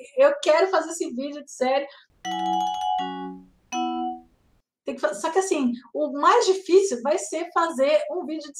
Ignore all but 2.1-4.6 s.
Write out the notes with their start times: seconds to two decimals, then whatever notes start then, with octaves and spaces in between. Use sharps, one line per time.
2.25 F#3 E4 F#5
2.31 G#5
2.39 F#5
2.46 G#5
2.53 F#5
2.61 G#5
2.67 F#5
2.74 G#5
2.81 F#5
2.99 F#3 C#4 F#4 G#5
3.72 B3 E4 F#5